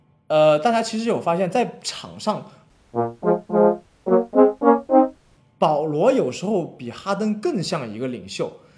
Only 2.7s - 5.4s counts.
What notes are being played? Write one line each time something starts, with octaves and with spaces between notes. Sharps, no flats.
A#2
F3 G#3
F3 G#3
F#3 A#3
G#3 C4
A#3 C#4
C4 D#4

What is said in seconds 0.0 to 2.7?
呃，大家其实有发现，在场上，